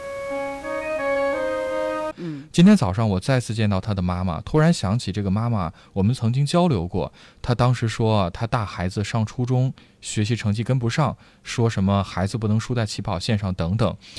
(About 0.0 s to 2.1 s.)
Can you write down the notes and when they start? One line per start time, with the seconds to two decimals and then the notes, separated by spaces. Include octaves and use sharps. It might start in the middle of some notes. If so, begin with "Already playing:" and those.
Already playing: C#5
0.28 C#4
0.63 D#4 C#5
0.81 D#5
0.98 C#4 C#5
1.16 C#5
1.33 D#4 C5
1.69 D#4